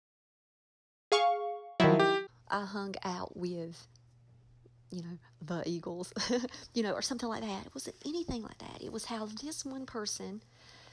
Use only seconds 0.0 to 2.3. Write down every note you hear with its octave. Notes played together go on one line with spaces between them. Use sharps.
G#4 F5 C#6
D#3 F3 F#3 E4
G4